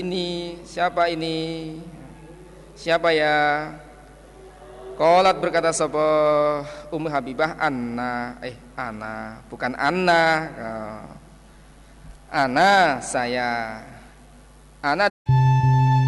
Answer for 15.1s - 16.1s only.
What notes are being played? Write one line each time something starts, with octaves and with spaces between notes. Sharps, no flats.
C3 A5
C3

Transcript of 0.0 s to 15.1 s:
ini? Siapa ini? Siapa ya? Kolat berkata sapa? Ummu Habibah Anna. Eh Anna Bukan Anna. Oh. Anna saya. Anna